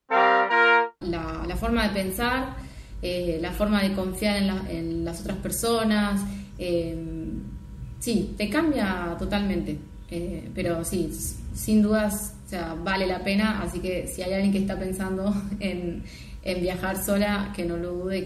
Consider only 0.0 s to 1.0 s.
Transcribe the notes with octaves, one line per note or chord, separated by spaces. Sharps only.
G3 C4 G4 A#4 F5
A#3 F4 A#4